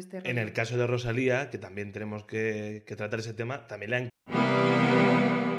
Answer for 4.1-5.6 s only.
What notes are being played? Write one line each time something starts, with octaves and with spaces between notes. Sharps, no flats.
C3 E3 G3 A#3 B3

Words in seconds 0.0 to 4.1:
este en rollo. el caso de Rosalía, que también tenemos que, que tratar ese tema, también le han